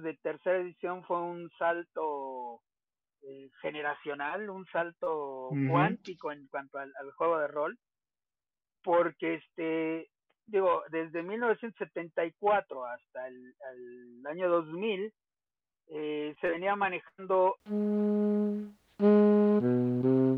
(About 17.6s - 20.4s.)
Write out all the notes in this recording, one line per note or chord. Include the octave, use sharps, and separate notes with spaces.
G#3
G#3
B2
C3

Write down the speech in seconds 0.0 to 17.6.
de tercera edición fue un salto eh, generacional, un salto cuántico en cuanto al, juego de rol, porque este, digo, desde 1974 hasta el, el año 2000, se venía manejando